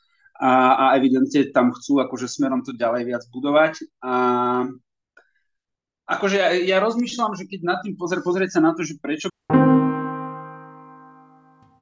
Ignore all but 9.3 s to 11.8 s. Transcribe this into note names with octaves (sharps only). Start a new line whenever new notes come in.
D#3 C4